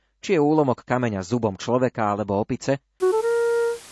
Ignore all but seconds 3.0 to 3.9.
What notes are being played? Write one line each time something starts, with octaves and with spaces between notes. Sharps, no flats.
F#4
A4
A#4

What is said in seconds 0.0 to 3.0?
či je úlomok kameňa zubom človeka alebo opice,